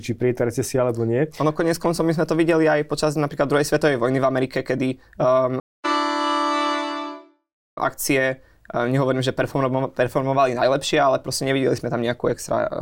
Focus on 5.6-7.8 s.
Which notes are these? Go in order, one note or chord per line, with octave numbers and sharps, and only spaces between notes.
D4 E4 F#4 D5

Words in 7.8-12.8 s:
akcie uh, nehovorím, že performovali najlepšie, ale proste nevideli sme tam nejakú extra,